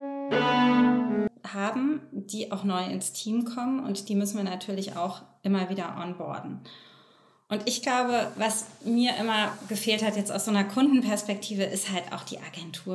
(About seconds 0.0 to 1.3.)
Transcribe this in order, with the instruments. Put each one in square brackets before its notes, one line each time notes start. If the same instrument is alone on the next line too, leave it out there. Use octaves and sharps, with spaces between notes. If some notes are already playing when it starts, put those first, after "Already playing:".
Already playing: [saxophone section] C#4
[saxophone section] D3 [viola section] B3
[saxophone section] A3
G#3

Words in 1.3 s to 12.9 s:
haben, die auch neu ins Team kommen und die müssen wir natürlich auch immer wieder onboarden. Und ich glaube, was mir immer gefehlt hat jetzt aus so einer Kundenperspektive, ist halt auch die Agentur